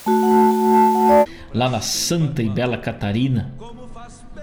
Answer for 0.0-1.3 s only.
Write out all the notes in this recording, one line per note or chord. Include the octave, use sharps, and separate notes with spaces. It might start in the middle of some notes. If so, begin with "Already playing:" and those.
A3 F#4 A5
F#5
A5
A5
A5
F#5
D5